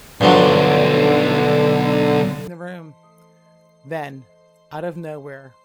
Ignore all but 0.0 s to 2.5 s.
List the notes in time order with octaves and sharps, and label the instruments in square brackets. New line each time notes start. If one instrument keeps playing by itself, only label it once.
[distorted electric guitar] B1 D5 [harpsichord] G2 F3 F#3 [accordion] D3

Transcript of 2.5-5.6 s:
the room. Then, out of nowhere,